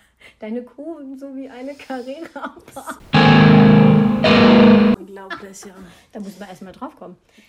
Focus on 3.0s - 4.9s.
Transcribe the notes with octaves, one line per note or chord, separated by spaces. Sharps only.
D#3 G#3 A#3 C4 A4 G#5
G#3 A#3 A#4 B4 D#5